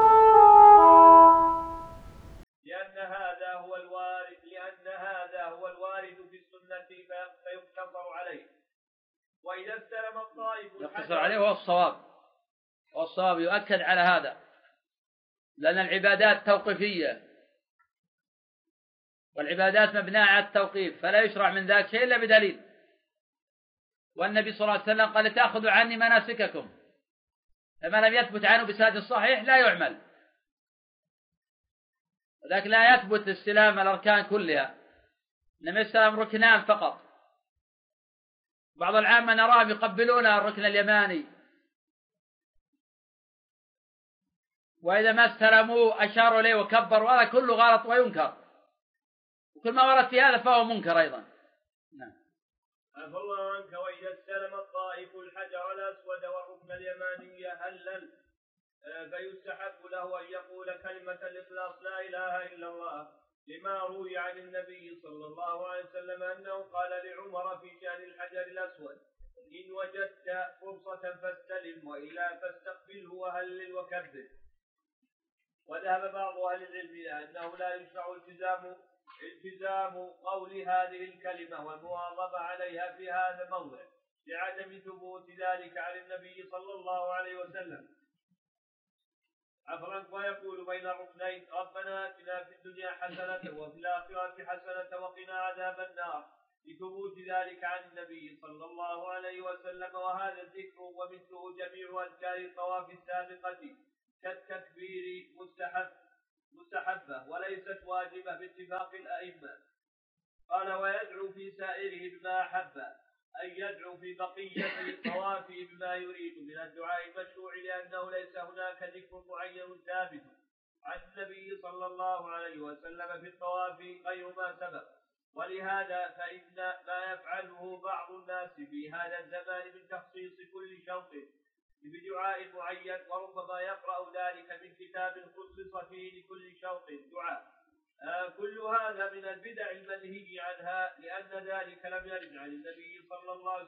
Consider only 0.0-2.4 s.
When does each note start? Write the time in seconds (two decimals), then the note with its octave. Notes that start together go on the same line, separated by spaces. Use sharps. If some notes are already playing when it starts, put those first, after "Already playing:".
Already playing: A4
0.33 G#4
0.78 E4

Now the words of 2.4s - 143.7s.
لأن هذا هو الوارد لأن هذا هو الوارد في السنة فيقتصر عليه. وإذا استلم الطائف يقتصر عليه هو الصواب. والصواب يؤكد على هذا. لأن العبادات توقيفية. والعبادات مبناة على التوقيف. فلا يشرع من ذلك شيء إلا بدليل. والنبي صلى الله عليه وسلم قال تأخذوا عني مناسككم. فما لم يثبت عنه بسند صحيح لا يعمل. ولكن لا يثبت استلام الأركان كلها. إنما يستلم ركنان فقط. بعض العامة نراهم يقبلون الركن اليماني. وإذا ما استلموه أشاروا إليه وكبروا هذا كله غلط وينكر. وكل ما ورد في هذا فهو منكر أيضا. نعم. عفى الله عنك وإذا استلم الطائف الحجر الأسود والركن اليماني هلل آه، فيستحب له أن يقول كلمة الإخلاص لا إله إلا الله. لما روي عن النبي صلى الله عليه وسلم أنه قال لعمر في شأن الحجر الأسود إن وجدت فرصة فاستلم وإلا فاستقبله وهلل وكبر. وذهب بعض أهل العلم إلى أنه لا يشرع التزام التزام قول هذه الكلمة والمواظبة عليها في هذا الموضع لعدم ثبوت ذلك عن النبي صلى الله عليه وسلم. عفوا ويقول بين الركنين ربنا آتنا في الدنيا حسنة وفي الآخرة حسنة وقنا عذاب النار. لثبوت ذلك عن النبي صلى الله عليه وسلم وهذا الذكر ومثله جميع أذكار الطواف السابقة كالتكبير مستحب مستحبة وليست واجبة باتفاق الأئمة. قال ويدعو في سائره بما أحب. أن يدعو في بقية الطواف بما يريد من الدعاء المشروع لأنه ليس هناك ذكر معين ثابت عن النبي صلى الله عليه وسلم في الطواف غير ما سبق. ولهذا فإن ما يفعله بعض الناس في هذا الزمان من تخصيص كل شوط بدعاء معين وربما يقرأ ذلك من كتاب خصص فيه لكل شوق دعاء. كل هذا من البدع المنهي عنها لأن ذلك لم يرد عن النبي صلى الله عليه